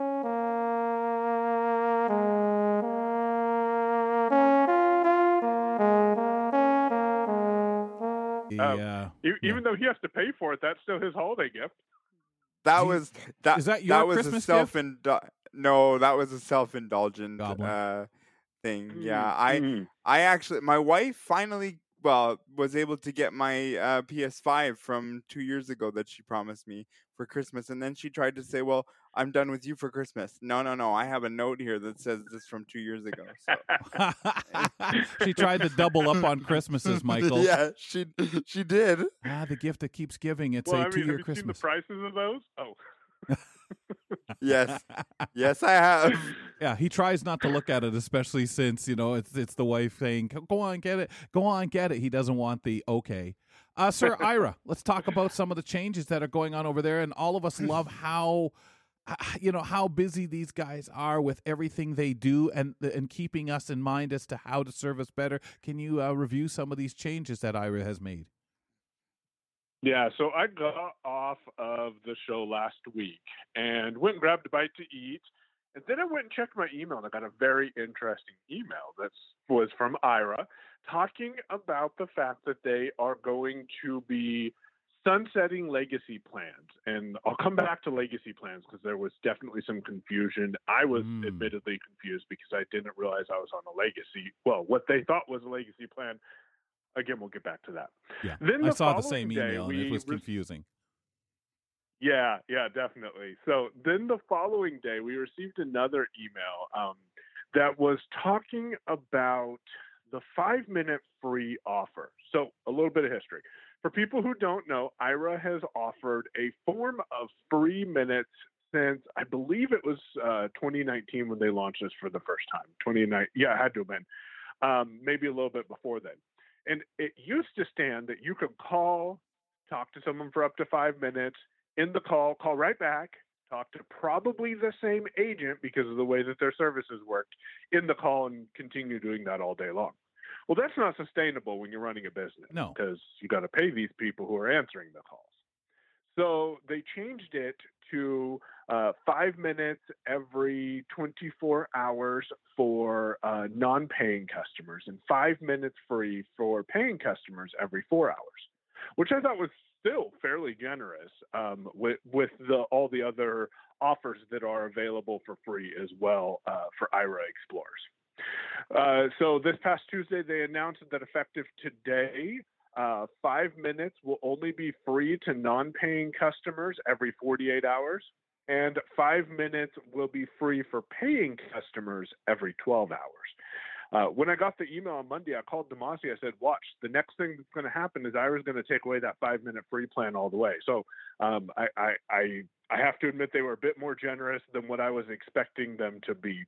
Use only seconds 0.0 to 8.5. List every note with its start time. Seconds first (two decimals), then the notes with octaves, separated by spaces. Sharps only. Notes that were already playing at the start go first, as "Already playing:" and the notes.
Already playing: C#4
0.24 A#3
2.09 G#3
2.82 A#3
4.31 C#4
4.67 F4
5.04 F4
5.42 A#3
5.79 G#3
6.16 A#3
6.53 C#4
6.90 A#3
7.27 G#3
8.00 A#3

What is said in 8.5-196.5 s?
Um, Yeah. e- yeah. even though he has to pay for it, that's still his holiday gift. That Gee, was that. is that your that was Christmas a self indul No, that was a self indulgent uh, thing. Mm, Yeah, I mm. I actually my wife finally well was able to get my uh, PS5 from two years ago that she promised me for Christmas, and then she tried to say, "Well, I'm done with you for Christmas." No, no, no. I have a note here that says this from two years ago. So. she tried to double up on Christmases, Michael. yeah, she she did. Ah, the gift that keeps giving. It's well, a I mean, two-year Christmas. seen the prices of those? Oh, Yes, yes, I have. yeah, he tries not to look at it, especially since you know it's it's the wife saying, "Go on, get it, go on, get it." He doesn't want the okay. Uh, Sir Aira, let's talk about some of the changes that are going on over there, and all of us love how. uh, You know how busy these guys are with everything they do, and and keeping us in mind as to how to serve us better. Can you uh, review some of these changes that Aira has made? Yeah, so I got off of the show last week and went and grabbed a bite to eat. And then I went and checked my email and I got a very interesting email that was from Aira talking about the fact that they are going to be sunsetting legacy plans. And I'll come back to legacy plans because there was definitely some confusion. I was Mm. admittedly confused because I didn't realize I was on a legacy, well, what they thought was a legacy plan. Again, we'll get back to that. Yeah, Then I saw the same email, and it was confusing. Yeah, yeah, definitely. So then the following day, we received another email um, that was talking about the five minute free offer. So, a little bit of history. For people who don't know, Aira has offered a form of free minutes since I believe it was uh, 2019 when they launched this for the first time. 2019, yeah, it had to have been. Um, maybe a little bit before then. And it used to stand that you could call, talk to someone for up to five minutes, in the call, call right back, talk to probably the same agent because of the way that their services worked in the call and continue doing that all day long. Well, that's not sustainable when you're running a business. No. Because you got to pay these people who are answering the calls. So they changed it to uh, five minutes every 24 hours for uh, non paying customers and five minutes free for paying customers every four hours, which I thought was still fairly generous um, with, with the, all the other offers that are available for free as well uh, for Aira Explorers. Uh, so this past Tuesday, they announced that effective today, uh, five minutes will only be free to non paying customers every 48 hours, and five minutes will be free for paying customers every 12 hours. Uh, when I got the email on Monday, I called Demasi. I said, "Watch, the next thing that's going to happen is Aira's going to take away that five-minute free plan all the way." So um, I, I, I, I, have to admit they were a bit more generous than what I was expecting them to be.